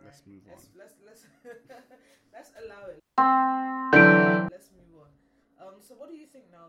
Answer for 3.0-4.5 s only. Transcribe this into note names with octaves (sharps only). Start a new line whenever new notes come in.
C4
D3 E3 F#3 D4 E4 G6 D7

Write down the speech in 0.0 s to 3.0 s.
Let's move let's, on. Let's let's let's allow it.